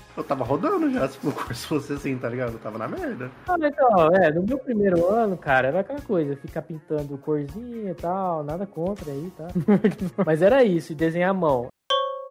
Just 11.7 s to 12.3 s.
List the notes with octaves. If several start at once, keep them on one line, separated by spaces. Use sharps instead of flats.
C5 C#5 C#6